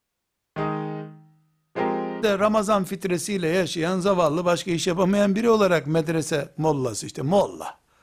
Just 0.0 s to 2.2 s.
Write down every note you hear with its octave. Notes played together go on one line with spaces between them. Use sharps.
D#3 G#3 D#4
F3 G#3 C4 G4 A#4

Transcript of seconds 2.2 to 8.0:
de Ramazan fitresiyle yaşayan zavallı başka iş yapamayan biri olarak medrese mollası işte molla